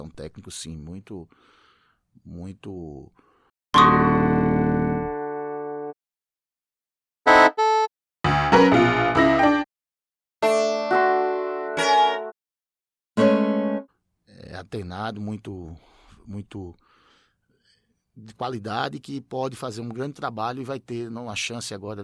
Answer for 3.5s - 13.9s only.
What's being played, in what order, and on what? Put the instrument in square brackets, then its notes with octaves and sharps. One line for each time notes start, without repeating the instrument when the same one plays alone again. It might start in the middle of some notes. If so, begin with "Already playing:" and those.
[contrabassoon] D#1 [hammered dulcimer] D3 F#4 [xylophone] C6 C#6 D#6
[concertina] C4 D#4 E4 A4 E5 F#5
A4
[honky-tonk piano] D2
F#3 C#4 A#4 B4
A#1 B2 F4
C#2 E4 A#6
D4 G5
[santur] A3 [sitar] D4
[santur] F#4 E5 C6
[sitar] C#4 A#4
[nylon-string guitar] G#3 A3 C#4 B4 C#5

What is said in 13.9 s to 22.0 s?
é, atenado, muito muito de qualidade que pode fazer um grande trabalho e vai ter não, a chance agora